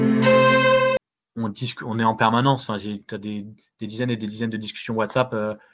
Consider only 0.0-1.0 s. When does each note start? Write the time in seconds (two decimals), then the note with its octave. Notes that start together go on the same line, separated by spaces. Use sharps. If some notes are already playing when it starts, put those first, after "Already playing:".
Already playing: C3 A3
0.21 C5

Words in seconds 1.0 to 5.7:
on, on est en permanence. Enfin, as des, des, dizaines et des dizaines de discussions WhatsApp euh,